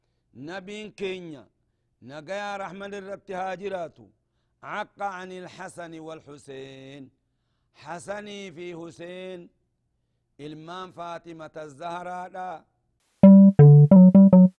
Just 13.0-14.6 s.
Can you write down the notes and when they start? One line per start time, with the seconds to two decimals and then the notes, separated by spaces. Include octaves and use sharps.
13.23 G3
13.59 D3
13.91 G3
13.96 F#3
14.15 G3
14.33 F#3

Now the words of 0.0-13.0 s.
نبي كينيا نقيا رحمن الرد هاجرات عق عن الحسن والحسين. حسني في حسين المان فاطمة الزهراء